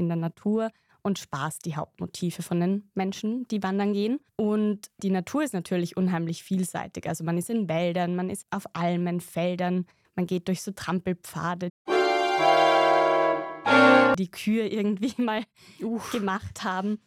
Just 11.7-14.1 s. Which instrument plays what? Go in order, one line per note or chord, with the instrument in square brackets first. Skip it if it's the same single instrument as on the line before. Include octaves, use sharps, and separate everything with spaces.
[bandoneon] D4 [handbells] F4 F#4 A4 [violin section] F5 G5
[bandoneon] D#3 E4 C#5
[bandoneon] A#2 A#3 [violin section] C4 D4 C#5 [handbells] G#5 F6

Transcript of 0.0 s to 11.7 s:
in der Natur und Spaß die Hauptmotive von den Menschen, die wandern gehen. Und die Natur ist natürlich unheimlich vielseitig. Also man ist in Wäldern, man ist auf Almen, Feldern, man geht durch so Trampelpfade,